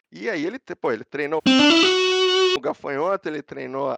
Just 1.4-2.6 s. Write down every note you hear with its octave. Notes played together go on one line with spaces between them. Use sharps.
C4
D4
E4
F#4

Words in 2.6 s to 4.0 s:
o gafanhoto, ele treinou